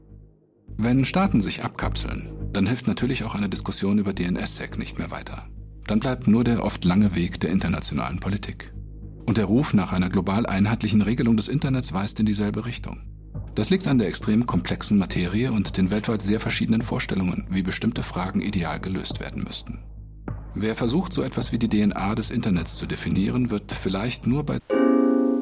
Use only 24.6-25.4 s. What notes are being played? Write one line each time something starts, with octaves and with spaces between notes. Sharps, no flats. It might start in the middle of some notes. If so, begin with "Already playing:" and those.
B3 C#4 E4 G4 G#4 C5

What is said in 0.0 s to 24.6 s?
Wenn Staaten sich abkapseln, dann hilft natürlich auch eine Diskussion über DNSSEC nicht mehr weiter. Dann bleibt nur der oft lange Weg der internationalen Politik. Und der Ruf nach einer global einheitlichen Regelung des Internets weist in dieselbe Richtung. Das liegt an der extrem komplexen Materie und den weltweit sehr verschiedenen Vorstellungen, wie bestimmte Fragen ideal gelöst werden müssten. Wer versucht, so etwas wie die DNA des Internets zu definieren, wird vielleicht nur bei